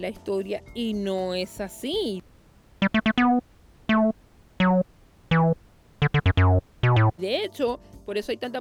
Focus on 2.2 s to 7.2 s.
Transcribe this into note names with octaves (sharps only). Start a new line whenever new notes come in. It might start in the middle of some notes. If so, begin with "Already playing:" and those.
G3
A3
A3
B3
A3
F#3
E3
D3
D3
F#2
F#2
B2
A2